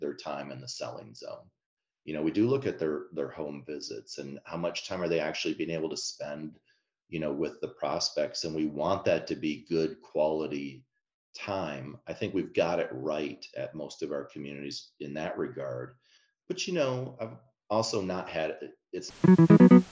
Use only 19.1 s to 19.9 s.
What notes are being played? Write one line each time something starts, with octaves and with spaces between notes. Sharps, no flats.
E3
F#3
E3
E3 G#3
F#3 B3
F#3 B3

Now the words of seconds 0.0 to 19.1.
their time in the selling zone. You know we do look at their their home visits and how much time are they actually being able to spend you know with the prospects and we want that to be good quality time. I think we've got it right at most of our communities in that regard but you know, I've also not had it's